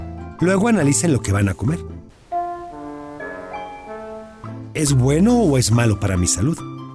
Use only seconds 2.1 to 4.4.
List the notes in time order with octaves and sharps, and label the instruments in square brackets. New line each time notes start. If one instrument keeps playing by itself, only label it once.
[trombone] F4 [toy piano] F5
[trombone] D3
[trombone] F#2 [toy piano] G#4 D#5
[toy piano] F#5 G#5 C#6
[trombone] A3